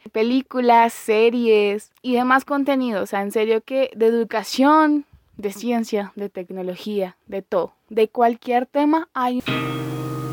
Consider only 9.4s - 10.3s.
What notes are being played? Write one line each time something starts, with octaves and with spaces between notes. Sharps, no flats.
C2 C3 D#3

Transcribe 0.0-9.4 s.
películas, series y demás contenidos, o sea, en serio que de educación, de ciencia, de tecnología, de todo, de cualquier tema hay